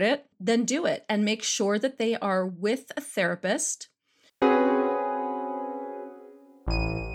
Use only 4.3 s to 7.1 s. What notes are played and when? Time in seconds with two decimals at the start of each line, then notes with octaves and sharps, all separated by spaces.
4.42 C4 C#4 F#4 G#4 B4
6.67 A1 D#7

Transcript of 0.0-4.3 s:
it, then do it and make sure that they are with a therapist